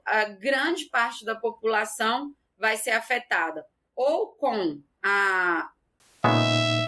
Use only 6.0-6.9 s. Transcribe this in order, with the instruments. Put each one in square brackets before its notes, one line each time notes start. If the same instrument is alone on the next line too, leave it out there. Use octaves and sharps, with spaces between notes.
[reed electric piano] A#2 D#4 [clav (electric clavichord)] C#3 G#3 B3 [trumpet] E5